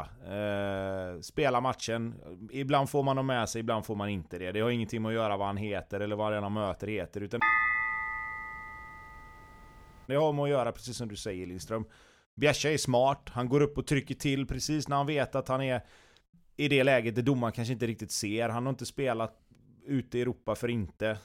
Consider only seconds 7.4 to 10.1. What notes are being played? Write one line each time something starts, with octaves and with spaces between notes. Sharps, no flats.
A5 D#6 A6 B6 C7